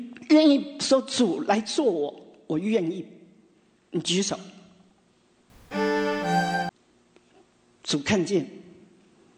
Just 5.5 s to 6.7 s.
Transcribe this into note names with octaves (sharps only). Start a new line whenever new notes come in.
G3 D4 A4
F3 G5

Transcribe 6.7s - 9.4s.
主看见，